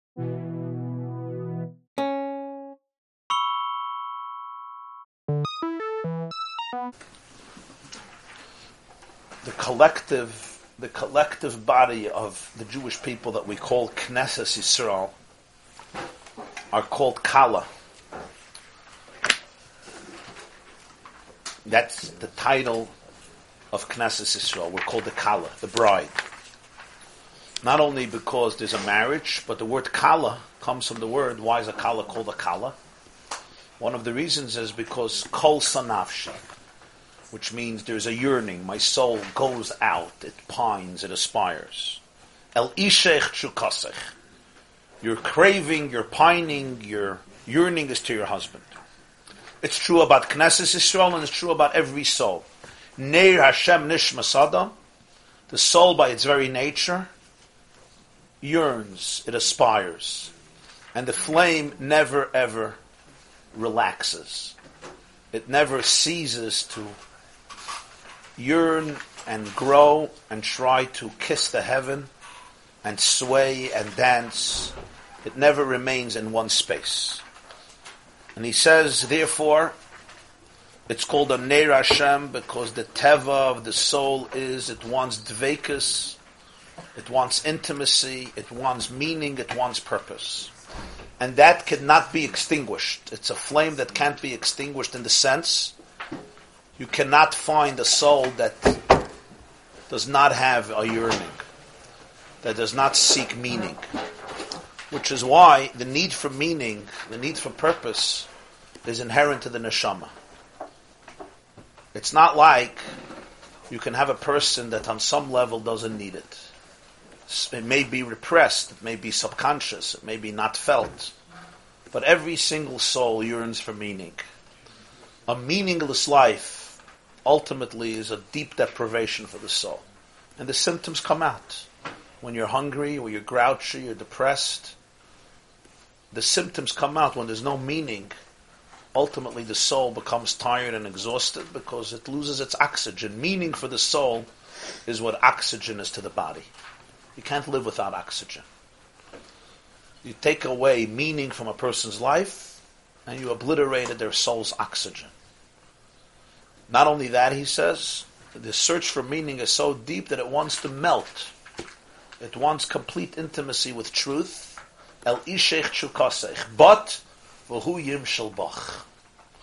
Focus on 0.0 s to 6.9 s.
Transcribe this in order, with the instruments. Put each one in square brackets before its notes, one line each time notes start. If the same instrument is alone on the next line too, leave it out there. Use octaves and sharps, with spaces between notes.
[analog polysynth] B2 E3 B3
[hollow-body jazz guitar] C#4
[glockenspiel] B5 C#6 E6 C#7 F7 G7
[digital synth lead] D3
D#6
E4
A4
E3
E6
A#5
B3